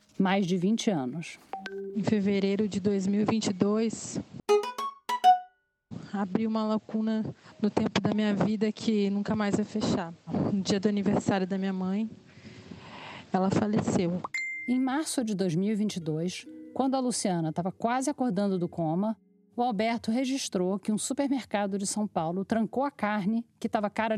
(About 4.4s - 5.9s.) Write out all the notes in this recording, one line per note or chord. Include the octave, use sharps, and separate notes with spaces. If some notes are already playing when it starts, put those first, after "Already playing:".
G#4
B4
C#6
B5
F#5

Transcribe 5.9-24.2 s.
abri uma lacuna no tempo da minha vida que nunca mais vai fechar. No dia do aniversário da minha mãe, ela faleceu. Em março de 2022, quando a Luciana estava quase acordando do coma, o Alberto registrou que um supermercado de São Paulo trancou a carne, que estava cara